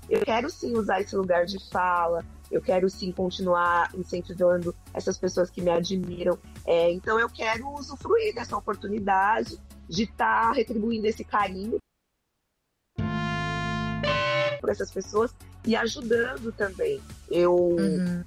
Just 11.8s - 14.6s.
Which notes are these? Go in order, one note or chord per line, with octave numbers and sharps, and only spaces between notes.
G#1 F2 A3 F4
D5 C6